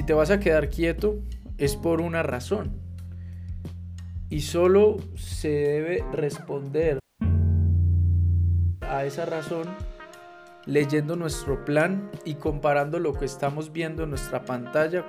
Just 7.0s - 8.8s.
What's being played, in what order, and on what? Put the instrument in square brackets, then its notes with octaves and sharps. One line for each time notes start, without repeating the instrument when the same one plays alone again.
[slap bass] F1 F2 D3 A3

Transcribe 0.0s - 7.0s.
te vas a quedar quieto es por una razón. Y solo se debe responder